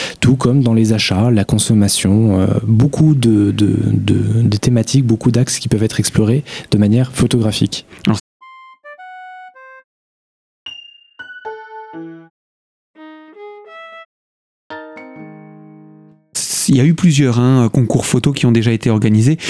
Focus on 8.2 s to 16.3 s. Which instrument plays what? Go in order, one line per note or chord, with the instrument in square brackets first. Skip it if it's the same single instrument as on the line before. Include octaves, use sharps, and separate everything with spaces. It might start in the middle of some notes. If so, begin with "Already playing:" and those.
[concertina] C6
D5
F#5
C5
[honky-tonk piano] F7
F#6
A4
E3
[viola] D#4
G#4
E5
[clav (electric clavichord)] D#4 A#4 A5 [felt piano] A6
[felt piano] C4 C#7
D#3 G#3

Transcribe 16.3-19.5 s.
Il y a eu plusieurs hein, concours photos qui ont déjà été organisés.